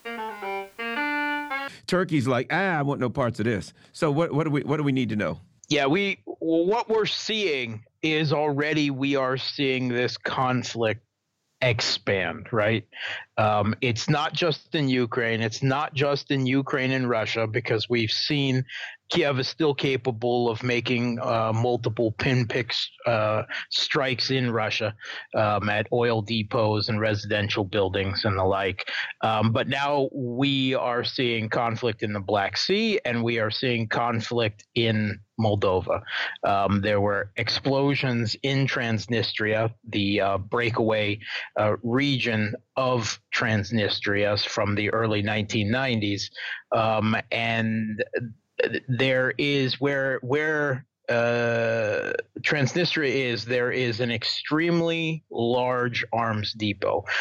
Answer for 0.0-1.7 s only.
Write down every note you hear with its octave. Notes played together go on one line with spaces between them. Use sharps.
A#3
A3
G#3
G3
A#3
D4
C#4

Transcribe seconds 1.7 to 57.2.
Turkey's like, ah, I want no parts of this. So what what do we what do we need to know? Yeah, we what we're seeing is already we are seeing this conflict expand, right? Um, it's not just in Ukraine. It's not just in Ukraine and Russia because we've seen Kiev is still capable of making uh, multiple pinpick uh, strikes in Russia um, at oil depots and residential buildings and the like. Um, but now we are seeing conflict in the Black Sea and we are seeing conflict in Moldova. Um, there were explosions in Transnistria, the uh, breakaway uh, region of Transnistria from the early 1990s, um, and there is where where uh, Transnistria is there is an extremely large arms depot,